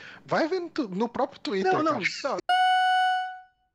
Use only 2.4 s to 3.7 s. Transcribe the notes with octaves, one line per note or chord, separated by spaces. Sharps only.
F#5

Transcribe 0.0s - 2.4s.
Vai ver no, no próprio Twitter. Não, não, cara.